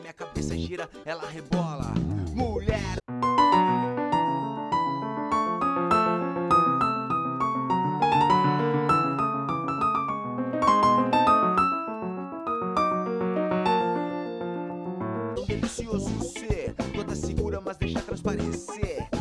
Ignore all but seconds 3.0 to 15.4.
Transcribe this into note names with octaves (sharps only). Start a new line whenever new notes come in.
B2
B3 C6
D4 B5
F#3 A#5
B2
B3
D4
E3 A#5
C#3
A3
D4
E3 B5
C#3
A3
D4
A3 C#6
F3
C#4 D#6
F3
A3 E6
F3
C#4
F3
E3 D#6
C3
A3 E6
C3
E3 D#6
C3
A3 C#6
C3
F#3 A#5
D3
A#3 G#5
D3 A5
A#5
F#3 B5
D3
A#3
D3
E3 E6
C#3
A3 D#6
C#3
E3 D6
C#3 E6
A3 D#6
C#3 D6
G#3 C#6
B2
C4
D#4
C#6
G#3 C6
B2 C6
C4
D#4 A5
A3 D#6
F#3
C#4 E6
E4
A3
F#3
C#4
E4
A#3 D#6
F#3
D#4 D6
F#3
A#3
F#3
D#4
F#3
A#3 A5
F3
D4
F3
A#3
F3
D4
F3
F#3
A2
A#3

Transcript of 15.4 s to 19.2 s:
um delicioso ser, toda segura, mas deixa transparecer.